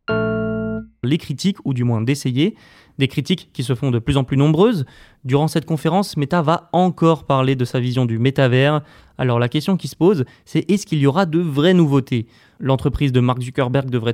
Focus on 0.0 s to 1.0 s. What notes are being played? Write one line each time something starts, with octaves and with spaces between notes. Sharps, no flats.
A#1 A3 F6